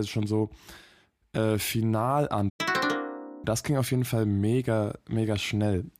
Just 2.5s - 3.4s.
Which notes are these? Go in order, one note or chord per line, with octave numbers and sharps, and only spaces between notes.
E4
F#4
C4
D4
A#3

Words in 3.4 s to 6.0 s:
Das ging auf jeden Fall mega mega schnell.